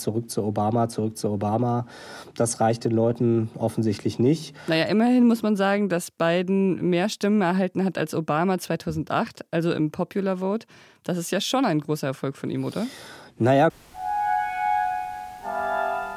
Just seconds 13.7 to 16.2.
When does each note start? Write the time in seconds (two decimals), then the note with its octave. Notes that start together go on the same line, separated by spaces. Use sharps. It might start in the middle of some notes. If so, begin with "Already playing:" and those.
13.96 F#5 G#5
15.43 G3 B3 E5 F5 G#5 A5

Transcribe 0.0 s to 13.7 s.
zurück zu Obama, zurück zu Obama. Das reicht den Leuten offensichtlich nicht. Naja, immerhin muss man sagen, dass Biden mehr Stimmen erhalten hat als Obama 2008, also im Popular Vote. Das ist ja schon ein großer Erfolg von ihm, oder? Naja